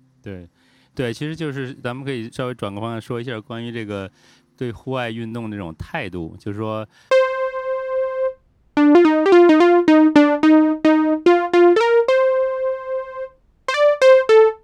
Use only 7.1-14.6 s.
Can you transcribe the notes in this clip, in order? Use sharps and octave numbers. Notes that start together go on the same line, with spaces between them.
C5
D4
F4
D#4
G4
F4
D#4
F4
D#4
D4
D#4
D#4
F4
F4
A4
A#4
C5
C5
D5
C5
A4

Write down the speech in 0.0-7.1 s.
对，对，其实就是咱们可以稍微转个方向说一下关于这个对户外运动这种态度，就是说，